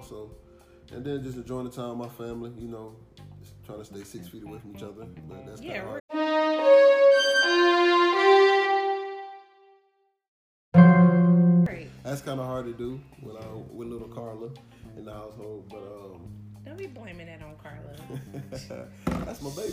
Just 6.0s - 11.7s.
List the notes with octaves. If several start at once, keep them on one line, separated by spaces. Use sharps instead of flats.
D#4
C#5
G6
F4
G4
F3 F#3 C5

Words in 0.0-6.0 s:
So, and then just enjoying the time with my family. You know, trying to stay six feet away from each other. But that's kind Yeah, of hard.